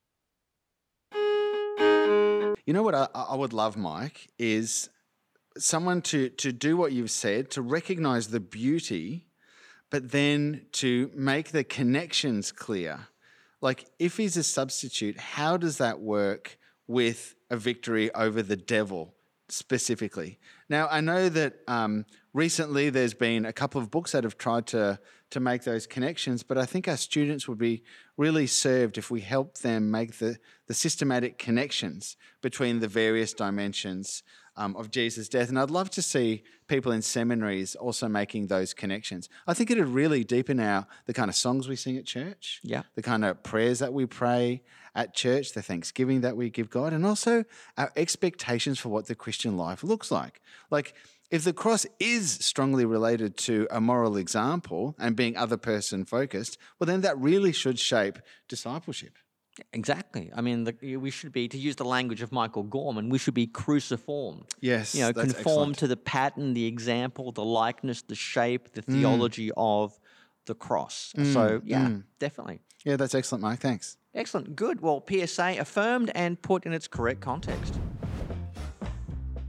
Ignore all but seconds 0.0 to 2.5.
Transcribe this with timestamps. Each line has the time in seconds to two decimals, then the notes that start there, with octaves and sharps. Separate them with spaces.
1.13 G#4
1.78 D#4 G#4
2.08 G#3